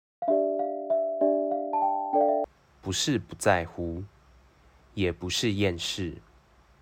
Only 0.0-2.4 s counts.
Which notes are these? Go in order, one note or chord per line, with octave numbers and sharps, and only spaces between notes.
F5
D4 G4 D5 E5
F5
E5
D4 G4 D5 E5
F5
A5
G5
D4 A4 D5 G5
F5
E5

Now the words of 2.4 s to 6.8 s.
不是不在乎，也不是厌世，